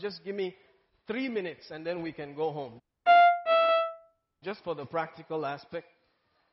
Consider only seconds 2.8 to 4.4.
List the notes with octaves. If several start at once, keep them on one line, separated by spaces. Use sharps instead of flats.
F5
E5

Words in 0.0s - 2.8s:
Just give me three minutes and then we can go home.